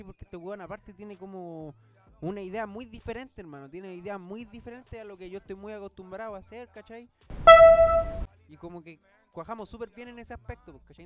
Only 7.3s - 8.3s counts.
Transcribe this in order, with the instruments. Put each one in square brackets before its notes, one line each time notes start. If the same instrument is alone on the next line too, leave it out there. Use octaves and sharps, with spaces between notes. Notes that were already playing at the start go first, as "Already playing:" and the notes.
[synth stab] E5